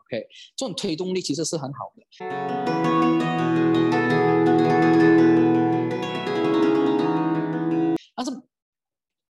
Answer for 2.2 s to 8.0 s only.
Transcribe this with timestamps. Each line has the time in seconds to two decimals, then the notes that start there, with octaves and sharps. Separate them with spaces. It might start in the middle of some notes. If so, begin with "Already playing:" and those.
Already playing: F#3 A4
2.30 C#3
2.49 B3
2.66 E3 B4
2.84 B3 C#5
3.02 B3 C#5
3.20 E3 D#5
3.38 B2
3.56 G#3
3.74 B2 D#5
3.92 B3 A4
4.10 E3 G#4
4.28 B3
4.46 B3 F#4
4.59 G#4
4.65 E3
4.70 A4
4.82 B2 G#4
4.93 G#4
5.00 G#3 A4
5.18 B2 B4
5.37 B3
5.54 B2
5.72 F#3
5.91 B2 B4
6.02 C#5
6.09 A3
6.15 E5
6.26 C#3 G#4
6.35 E4
6.44 G#3 C#4
6.54 D#4
6.62 C#3 C#4
6.75 C#4
6.81 B3
6.86 D#4
6.99 E3 D#4
7.17 G#3
7.35 E3
7.53 B3
7.71 C#3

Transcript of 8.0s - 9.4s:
但是